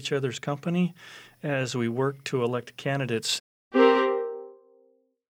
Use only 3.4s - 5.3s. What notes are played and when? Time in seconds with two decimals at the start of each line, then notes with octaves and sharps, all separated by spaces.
3.75 C4 G4 A#4